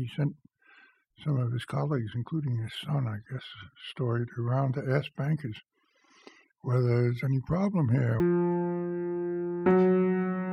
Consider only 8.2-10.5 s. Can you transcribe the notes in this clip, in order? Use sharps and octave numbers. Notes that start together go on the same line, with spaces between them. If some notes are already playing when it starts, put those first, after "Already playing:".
Already playing: F3
F#3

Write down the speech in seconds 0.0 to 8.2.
He sent some of his colleagues, including his son, I guess, story around to ask bankers whether there's any problem here.